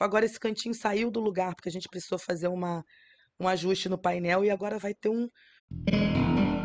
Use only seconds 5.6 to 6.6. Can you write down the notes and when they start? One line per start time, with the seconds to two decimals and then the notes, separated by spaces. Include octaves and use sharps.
5.71 E1
5.87 G3
5.93 E1 G#3
6.14 E1
6.36 E1 G3